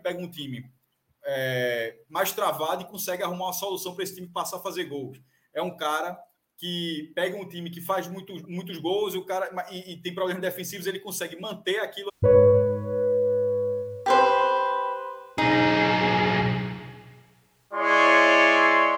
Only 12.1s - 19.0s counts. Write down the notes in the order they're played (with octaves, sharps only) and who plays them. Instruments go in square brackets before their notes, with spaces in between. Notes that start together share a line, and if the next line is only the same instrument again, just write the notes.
[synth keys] G#2 B4 C#5
[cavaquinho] G4 B4 C5
[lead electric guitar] B1 G#4 [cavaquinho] D#4
[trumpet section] G#3 E4 C#5 D5 C6